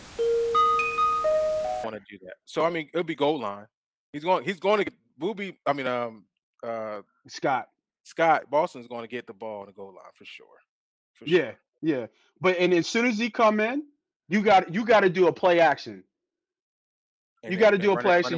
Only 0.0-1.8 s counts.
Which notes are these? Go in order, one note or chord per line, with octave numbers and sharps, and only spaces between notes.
A#4
D#6
D#7
D#6
D#5
F#5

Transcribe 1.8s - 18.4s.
to want to do that. So I mean, it'll be goal line. He's going. He's going to get Boobie. I mean, um, uh, Scott. Scott, Boston's going to get the ball on the goal line for sure. For yeah, sure. yeah. But and as soon as he come in, you got you got to do a play action. And you got to do a play it, action.